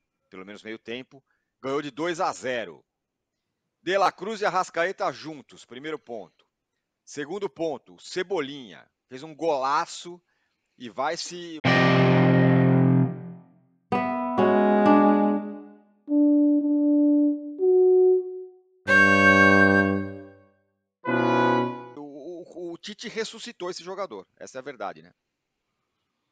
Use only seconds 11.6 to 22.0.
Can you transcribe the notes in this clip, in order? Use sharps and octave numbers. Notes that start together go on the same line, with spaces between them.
C3 F3 G4 D5 D#5
B3 E5
G#3 C#4 F#4
D4
D4
D4
F#4
G2 C#5 G6
B2 F3 C#4 E4 B4